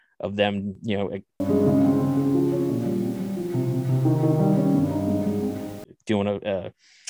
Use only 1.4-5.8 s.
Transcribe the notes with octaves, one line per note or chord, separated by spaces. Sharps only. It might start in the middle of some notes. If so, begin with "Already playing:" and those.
Already playing: G2 C#4
G#3
C#3
C4
C#3
C#3
F3
C#4
A#2
G3
C4
G3
F3
C3
C3
C3
D#3
D#3
G3
C#4
G2
D#4
G#2
G#3
C4
D#4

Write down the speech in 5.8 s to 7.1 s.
doing a, a